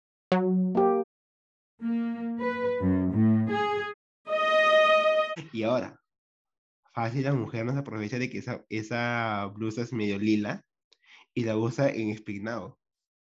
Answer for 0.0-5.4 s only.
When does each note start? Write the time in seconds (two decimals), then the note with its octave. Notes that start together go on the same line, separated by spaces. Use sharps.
0.32 F#3
0.75 A#3 G4
1.82 A#3
2.40 B4
2.81 F#2
3.12 A2
3.51 G#4
4.31 D#5